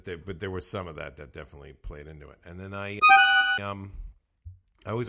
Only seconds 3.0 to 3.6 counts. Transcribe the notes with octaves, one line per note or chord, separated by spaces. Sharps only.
D#6
G5
F#6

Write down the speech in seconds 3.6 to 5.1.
um, I always